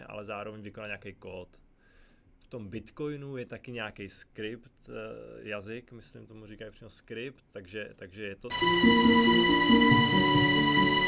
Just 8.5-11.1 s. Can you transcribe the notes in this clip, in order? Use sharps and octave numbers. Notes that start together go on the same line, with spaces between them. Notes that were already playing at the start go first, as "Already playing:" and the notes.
Already playing: B5
F3
A#3
A#3
F3
D4
A#3
D3
F#3
D3
A3
F#3